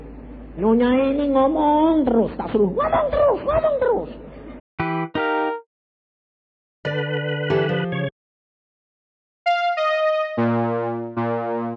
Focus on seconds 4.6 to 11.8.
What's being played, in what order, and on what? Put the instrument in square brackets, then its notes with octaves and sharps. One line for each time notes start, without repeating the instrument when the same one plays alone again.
[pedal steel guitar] E3 G4 B4
[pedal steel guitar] D#4 G4 F5 [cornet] A#4
[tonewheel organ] D3 B4 [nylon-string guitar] D5
[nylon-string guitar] E3 G4 A4
F3
[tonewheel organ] C#3 C#5
[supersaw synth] F5
D#5
A#2
A#2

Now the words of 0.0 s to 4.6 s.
Nyonya ini ngomong terus. Tak suruh ngomong terus, ngomong terus.